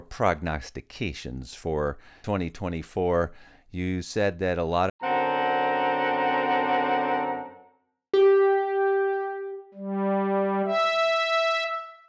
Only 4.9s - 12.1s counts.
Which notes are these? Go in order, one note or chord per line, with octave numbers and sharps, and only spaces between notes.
F#2 D3 C4 F#5 A5 A#5
G4
G3
E5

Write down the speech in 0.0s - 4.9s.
prognostications for 2024. You said that a lot